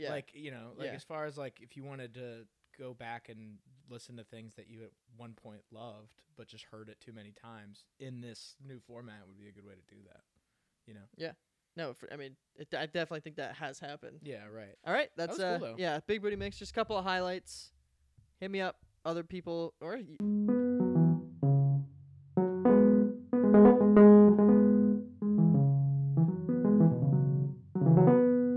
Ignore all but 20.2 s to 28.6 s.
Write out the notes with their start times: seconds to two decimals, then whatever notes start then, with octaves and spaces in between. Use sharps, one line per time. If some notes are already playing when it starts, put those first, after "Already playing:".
Already playing: G#3
20.48 B3
20.80 F#3
20.95 E3
21.43 C#3
22.38 F#3
22.65 B3
22.69 G#3
23.33 B3
23.43 G#3
23.54 G#3
23.65 B3
23.81 G#3
23.96 G#3
24.28 F#3
24.38 G#3
24.49 B3
25.22 G#3
25.38 E3
25.54 C#3
26.17 E3
26.28 F#3
26.49 B3
26.65 G#3
26.81 E3
26.91 B2
27.02 C#3
27.13 F#3
27.76 F#3
27.81 C#3
27.86 E3
27.97 F#3
28.07 B3